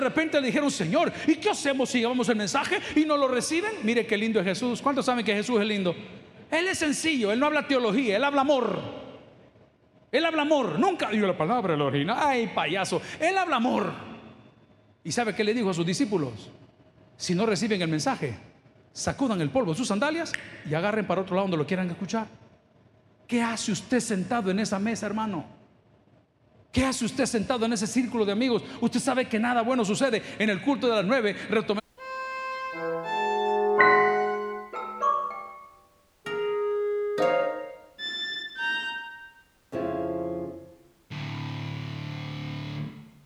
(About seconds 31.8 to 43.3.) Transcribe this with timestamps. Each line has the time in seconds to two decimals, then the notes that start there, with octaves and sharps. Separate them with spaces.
32.00 C5
32.73 E3
33.05 G#3 F#4 G#4 A5
33.78 F#5 C6 F#6 B6
34.73 F#4 B4 G5 A5 E6
35.00 B4 D5 C#6 D6
35.30 G5
36.26 G#4 A#4
37.18 D#4 A#4 C5 C#5 D#5 F5
38.00 A6
38.57 A#5 G6
39.72 F2 C#3 F3 E4
41.11 D2 A2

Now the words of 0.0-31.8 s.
repente le dijeron, Señor, ¿y qué hacemos si llevamos el mensaje y no lo reciben? Mire qué lindo es Jesús. ¿Cuántos saben que Jesús es lindo? Él es sencillo, él no habla teología, él habla amor. Él habla amor, nunca digo la palabra el original. Ay, payaso, él habla amor. ¿Y sabe qué le dijo a sus discípulos? Si no reciben el mensaje, sacudan el polvo de sus sandalias y agarren para otro lado donde lo quieran escuchar. ¿Qué hace usted sentado en esa mesa, hermano? ¿Qué hace usted sentado en ese círculo de amigos? Usted sabe que nada bueno sucede. En el culto de las nueve retomé